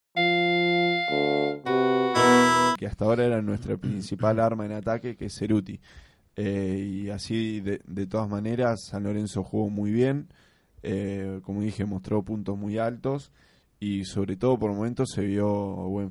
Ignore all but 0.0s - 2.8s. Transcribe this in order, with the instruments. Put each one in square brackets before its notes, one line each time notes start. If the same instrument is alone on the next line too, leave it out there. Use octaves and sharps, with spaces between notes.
[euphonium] F3 [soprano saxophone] F5
[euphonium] D2
[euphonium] C3 [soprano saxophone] F#4 [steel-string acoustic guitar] B4
[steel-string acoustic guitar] E2 B2 A#4 [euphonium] B3 [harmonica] E4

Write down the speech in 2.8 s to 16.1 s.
que hasta ahora era nuestra principal arma en ataque, que es Ceruti. Eh, y así, de, de todas maneras, San Lorenzo jugó muy bien, eh, como dije, mostró puntos muy altos, y sobre todo por momentos se vio buen